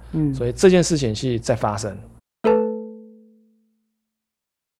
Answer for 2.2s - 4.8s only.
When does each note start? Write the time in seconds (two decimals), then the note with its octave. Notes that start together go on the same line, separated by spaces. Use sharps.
2.44 A3 A4 B4 A5